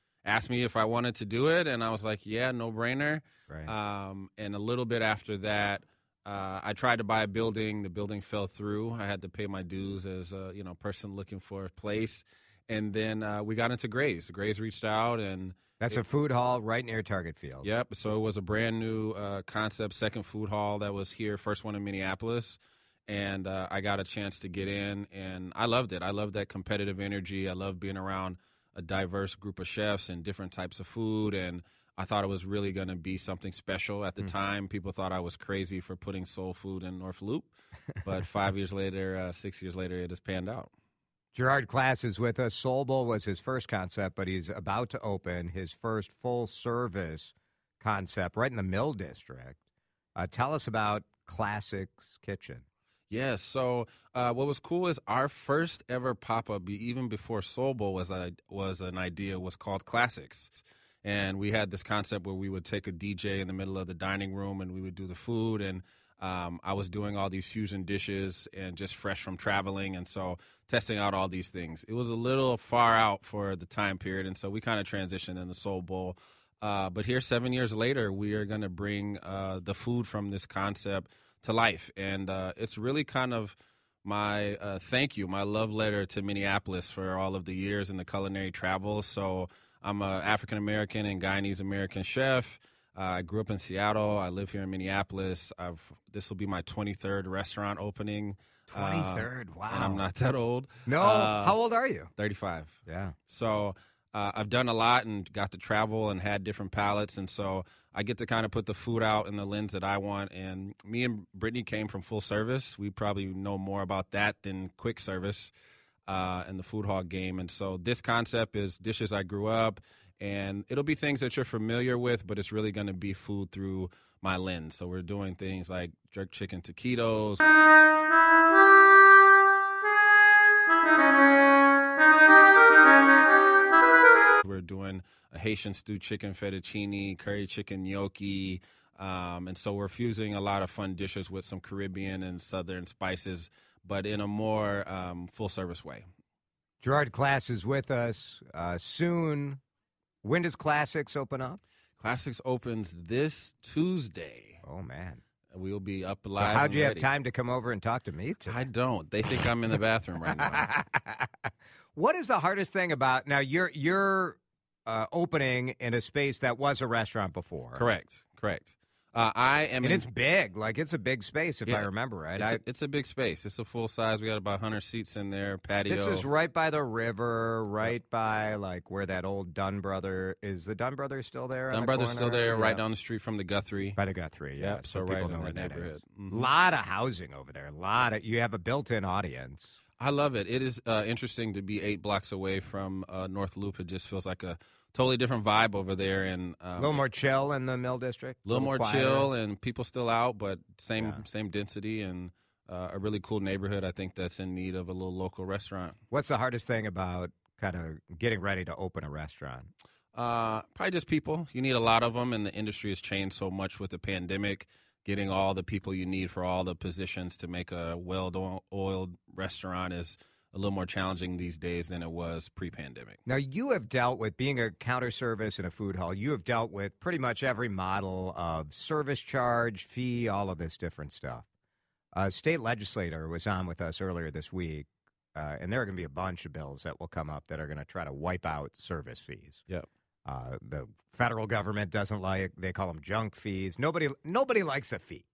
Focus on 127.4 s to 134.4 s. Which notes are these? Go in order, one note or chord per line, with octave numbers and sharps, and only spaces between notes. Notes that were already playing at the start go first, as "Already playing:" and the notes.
Already playing: D#4
E4
G4
G#4
E4
D#4
C#4
C#4
D#4
D#4
G4
G4
A#4
D#4
C#4
D#4
G4
E4
B4
B4
A#4
G#4